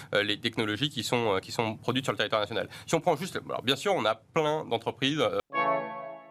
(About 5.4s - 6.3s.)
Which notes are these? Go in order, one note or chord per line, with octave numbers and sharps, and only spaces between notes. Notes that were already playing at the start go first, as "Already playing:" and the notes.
C#3 E3 A3 C#5